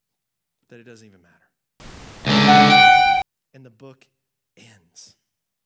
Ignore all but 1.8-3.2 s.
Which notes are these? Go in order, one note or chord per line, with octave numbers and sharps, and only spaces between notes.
C#2 D3
F#5
F#5 G5